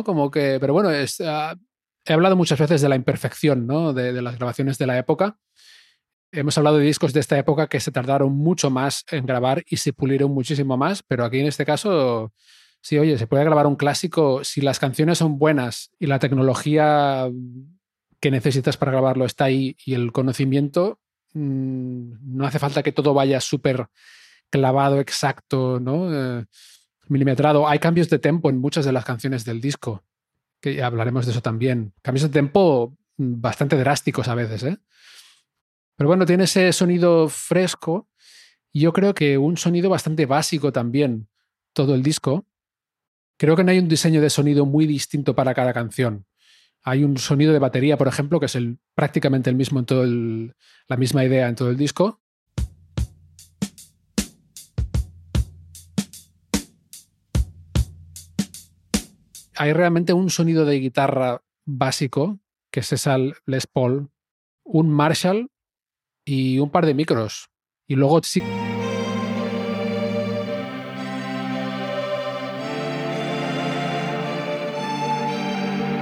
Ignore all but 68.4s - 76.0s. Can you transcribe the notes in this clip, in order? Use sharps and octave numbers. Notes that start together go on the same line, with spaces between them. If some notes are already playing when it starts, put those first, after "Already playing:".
Already playing: A2 G3 A#3 A#4
C5
D5
C3 G3 C4
E5
D5
D3 F3 A3 C4 E5
F5
D5
D3 G3 A#3 A5
G5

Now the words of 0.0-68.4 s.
Como que, pero bueno, es, ah, he hablado muchas veces de la imperfección ¿no? de, las grabaciones de la época. Hemos hablado de discos de esta época que se tardaron mucho más en grabar y se pulieron muchísimo más, pero aquí en este caso, sí, oye, se puede grabar un clásico si las canciones son buenas y la tecnología que necesitas para grabarlo está ahí y el conocimiento mm, no hace falta que todo vaya súper clavado, exacto, ¿no? Eh, milimetrado. Hay cambios de tempo en muchas de las canciones del disco, que hablaremos de eso también. Cambios de tempo bastante drásticos a veces, ¿eh? Pero bueno, tiene ese sonido fresco y yo creo que un sonido bastante básico también, todo el disco. Creo que no hay un diseño de sonido muy distinto para cada canción. Hay un sonido de batería, por ejemplo, que es el, prácticamente el mismo en todo el, la misma idea en todo el disco. Hay realmente un sonido de guitarra básico, que es esa Les Paul, un Marshall y un par de micros. Y luego sí